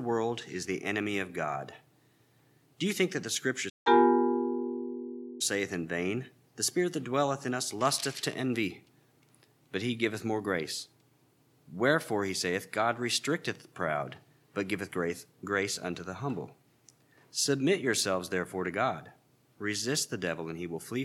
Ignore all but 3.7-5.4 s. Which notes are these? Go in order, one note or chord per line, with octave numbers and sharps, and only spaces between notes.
B3 F4 G4 A#4 G#5 A#5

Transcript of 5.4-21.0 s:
saith in vain, The Spirit that dwelleth in us lusteth to envy? But he giveth more grace. Wherefore he saith, God restricteth the proud, but giveth grace, unto the humble. Submit yourselves therefore to God. Resist the devil, and he will flee